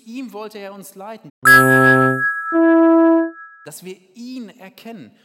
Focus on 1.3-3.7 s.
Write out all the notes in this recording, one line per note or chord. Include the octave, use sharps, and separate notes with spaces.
C3 E6 G#6
E4